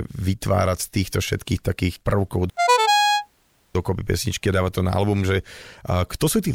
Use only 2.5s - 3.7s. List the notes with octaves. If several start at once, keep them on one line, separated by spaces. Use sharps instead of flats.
F5
B4
A4
G#5